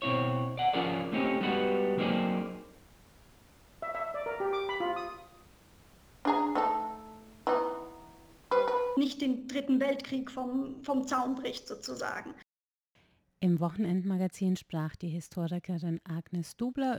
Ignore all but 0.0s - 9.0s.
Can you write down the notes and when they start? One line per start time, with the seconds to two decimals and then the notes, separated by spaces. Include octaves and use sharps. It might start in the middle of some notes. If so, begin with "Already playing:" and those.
0.02 B2 C4 E4 C#5
0.57 D5 F#5
0.73 F3 C#4 F4 G#4 A#4 D5
1.12 A3 C4 C#4 D#4 G4
1.41 G3 G#3 B3 D#4 F#4 B4
1.98 F#3 A#3 C4 D#4 G#4 D5
3.82 E5
3.95 E5
4.14 D5
4.26 A#4
4.40 G4
4.53 D6
4.69 B5
4.80 F4
4.96 D#6
6.25 D4 G#4 A#5
6.55 A3 D#4 A4
7.47 E3 B3 D#4
8.51 G3 B4 C5
8.68 B4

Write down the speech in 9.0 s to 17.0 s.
nicht den Dritten Weltkrieg vom, vom Zaun bricht sozusagen. Im Wochenendmagazin sprach die Historikerin Agnes Dubler